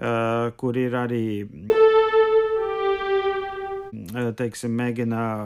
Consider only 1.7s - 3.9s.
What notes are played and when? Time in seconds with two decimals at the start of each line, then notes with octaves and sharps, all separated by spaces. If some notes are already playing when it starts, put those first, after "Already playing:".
Already playing: A4
2.59 G4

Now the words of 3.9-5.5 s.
teiksim, mēģina